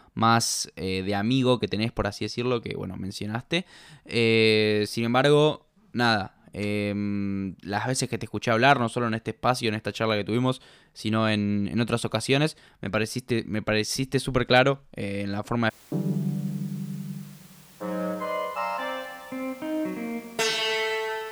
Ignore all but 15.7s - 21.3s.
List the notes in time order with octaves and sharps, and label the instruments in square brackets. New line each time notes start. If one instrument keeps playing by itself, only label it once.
[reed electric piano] D3 E3 F#3 G3
[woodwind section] G#2 F#3
B4 D5 D#5 C6
D5 F5 G#5 A#5 C6 E6
C4 D5
[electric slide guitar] C4
D#4
F#3
A#3
[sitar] A3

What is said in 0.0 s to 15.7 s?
más eh, de amigo que tenés, por así decirlo, que bueno, mencionaste. Eh, sin embargo, nada. Em, las veces que te escuché hablar, no solo en este espacio, en esta charla que tuvimos, sino en, otras ocasiones, me pareciste me pareciste súper claro eh, en la forma de